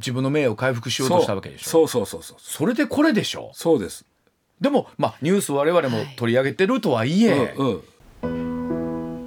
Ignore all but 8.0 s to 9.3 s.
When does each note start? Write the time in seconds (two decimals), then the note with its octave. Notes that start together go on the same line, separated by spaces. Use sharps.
8.23 E2 B3 B4
8.70 E3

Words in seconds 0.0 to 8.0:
自分の名誉を回復しようとしたわけでしょ。そう。そうそうそうそれでこれでしょ。そうです。でもまあニュース我々も取り上げてるとはいえ、うん